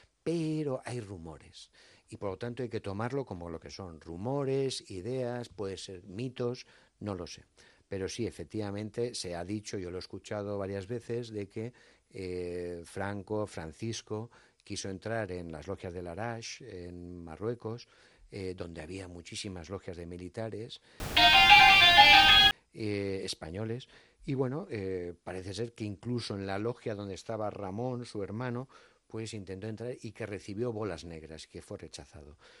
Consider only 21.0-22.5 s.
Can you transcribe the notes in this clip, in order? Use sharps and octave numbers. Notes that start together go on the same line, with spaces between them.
D#4 F5
F4 G5
G4 G#5
F4 G5
G4
F4 F5
D4 G#5
D#4 G5
G#4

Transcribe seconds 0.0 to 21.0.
Pero hay rumores y por lo tanto hay que tomarlo como lo que son rumores, ideas, puede ser mitos, no lo sé. Pero sí, efectivamente, se ha dicho, yo lo he escuchado varias veces, de que eh, Franco, Francisco, quiso entrar en las logias del Arash, en Marruecos, eh, donde había muchísimas logias de militares